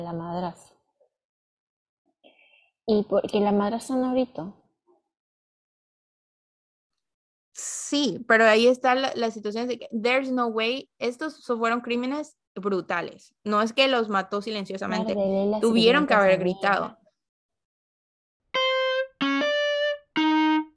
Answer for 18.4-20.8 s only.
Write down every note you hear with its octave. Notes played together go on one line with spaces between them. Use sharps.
C5
C#4
D5
D#4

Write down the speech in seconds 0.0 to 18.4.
la madrastra. Y porque la madrastra no gritó. Sí, pero ahí está la, situación de que there's no way, estos fueron crímenes brutales. No es que los mató silenciosamente, tuvieron que haber gritado.